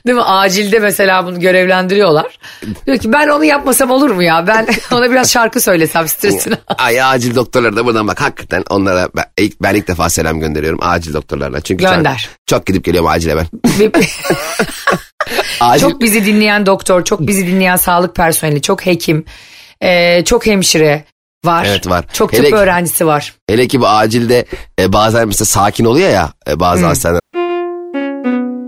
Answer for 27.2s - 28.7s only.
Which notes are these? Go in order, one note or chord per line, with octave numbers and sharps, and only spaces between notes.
F4
C#4
B3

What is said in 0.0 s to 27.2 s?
Değil mi? Acilde mesela bunu görevlendiriyorlar. Diyor ki ben onu yapmasam olur mu ya? Ben ona biraz şarkı söylesem stresini. Ay acil doktorlara da buradan bak hakikaten onlara ben ilk, ben ilk defa selam gönderiyorum acil doktorlarına. Çünkü Gönder. Çok, çok gidip geliyorum acile ben. Acil, çok bizi dinleyen doktor, çok bizi dinleyen sağlık personeli, çok hekim, çok hemşire var. Evet, var. Çok tıp Hele- öğrencisi var. hele ki bu acilde e, bazen mesela sakin oluyor ya e, bazı hastaneler